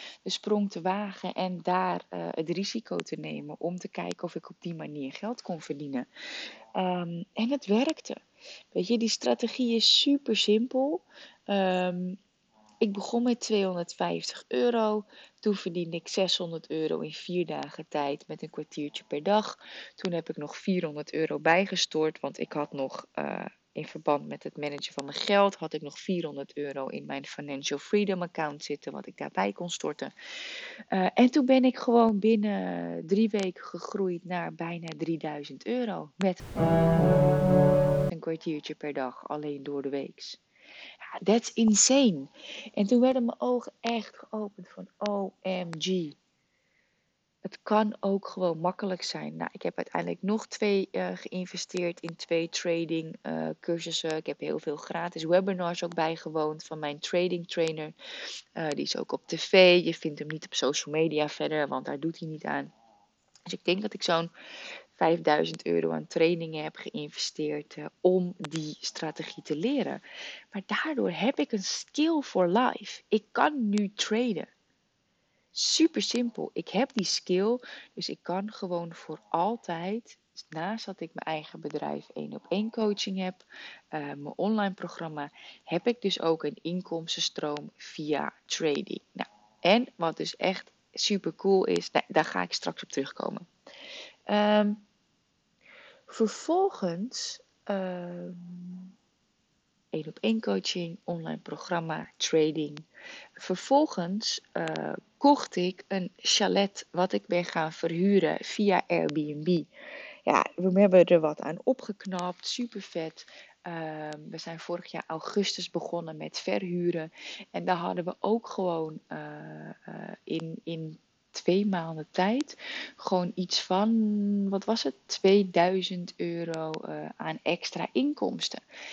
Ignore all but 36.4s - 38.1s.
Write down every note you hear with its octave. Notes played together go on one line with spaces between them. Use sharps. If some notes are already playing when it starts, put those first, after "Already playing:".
E3 G3
D3 F#3
D3 F#3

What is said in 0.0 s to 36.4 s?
de sprong te wagen en daar uh, het risico te nemen. Om te kijken of ik op die manier geld kon verdienen. Um, en het werkte. Weet je, die strategie is super simpel. Um, ik begon met 250 euro. Toen verdiende ik 600 euro in vier dagen tijd met een kwartiertje per dag. Toen heb ik nog 400 euro bijgestort, want ik had nog uh, in verband met het managen van mijn geld had ik nog 400 euro in mijn Financial Freedom account zitten, wat ik daarbij kon storten. Uh, en toen ben ik gewoon binnen drie weken gegroeid naar bijna 3000 euro met